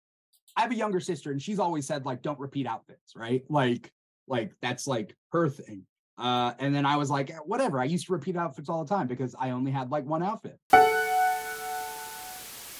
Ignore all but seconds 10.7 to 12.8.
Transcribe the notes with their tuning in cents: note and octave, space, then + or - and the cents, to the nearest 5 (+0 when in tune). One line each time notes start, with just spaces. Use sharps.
A4 +0 F#5 +0